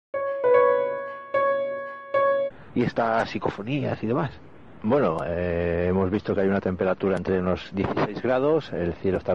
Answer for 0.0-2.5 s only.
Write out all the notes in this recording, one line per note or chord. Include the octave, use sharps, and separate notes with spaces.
C#5
B4
C#5
C#5
C#5